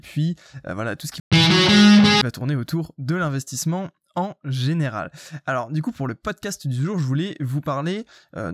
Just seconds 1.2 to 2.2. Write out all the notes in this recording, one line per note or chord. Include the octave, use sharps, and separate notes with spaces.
E3
F#3
G#3
G#3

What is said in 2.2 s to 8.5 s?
va tourner autour de l'investissement en général. Alors du coup pour le podcast du jour je voulais vous parler euh,